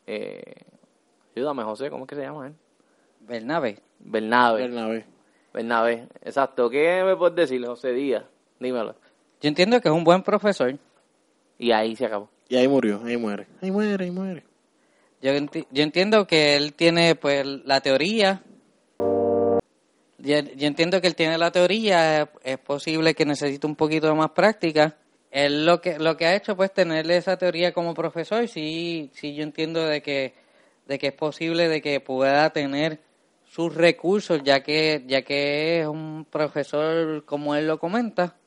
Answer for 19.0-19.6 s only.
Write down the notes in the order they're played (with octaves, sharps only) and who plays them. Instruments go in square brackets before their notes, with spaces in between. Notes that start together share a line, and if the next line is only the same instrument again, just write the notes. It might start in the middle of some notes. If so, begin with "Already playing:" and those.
Already playing: [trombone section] G2 G3 A#3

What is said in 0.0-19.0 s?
Eh, ayúdame, José, ¿cómo es que se llama él? Bernabe Bernabe. Bernabé. Bernabe, exacto. ¿Qué me puedes decir, José Díaz? Dímelo. yo entiendo que es un buen profesor Y ahí se acabó. Y ahí murió, ahí muere. Ahí muere, ahí muere. Yo, enti- yo entiendo que él tiene pues la teoría.